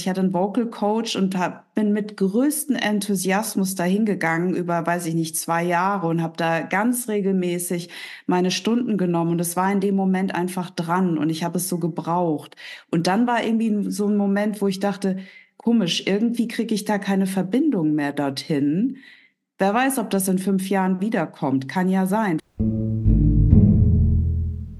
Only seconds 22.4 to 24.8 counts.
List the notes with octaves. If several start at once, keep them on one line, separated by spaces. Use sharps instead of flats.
A2
G#1 A2 D3
F#1 A2 E3 G#3
E1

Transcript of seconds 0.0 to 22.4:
ich hatte einen Vocal Coach und hab, bin mit größten Enthusiasmus dahingegangen über, weiß ich nicht, zwei Jahre und habe da ganz regelmäßig meine Stunden genommen. Und es war in dem Moment einfach dran und ich habe es so gebraucht. Und dann war irgendwie so ein Moment, wo ich dachte, komisch, irgendwie kriege ich da keine Verbindung mehr dorthin. Wer weiß, ob das in fünf Jahren wiederkommt. Kann ja sein.